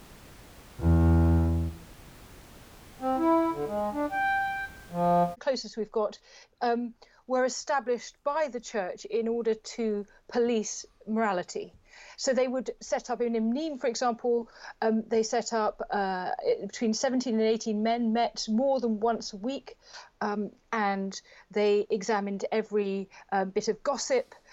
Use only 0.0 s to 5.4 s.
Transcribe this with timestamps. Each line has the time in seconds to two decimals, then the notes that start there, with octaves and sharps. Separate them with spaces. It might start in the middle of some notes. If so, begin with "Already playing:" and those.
0.80 E2
3.00 C4
3.17 E4
3.52 D3
3.66 G#3
3.93 D4
4.12 G5
4.91 F3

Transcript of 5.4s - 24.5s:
closest we've got, um, were established by the church in order to police morality. So they would set up in Nîmes, for example, um, they set up uh, between 17 and 18 men met more than once a week, um, and they examined every uh, bit of gossip,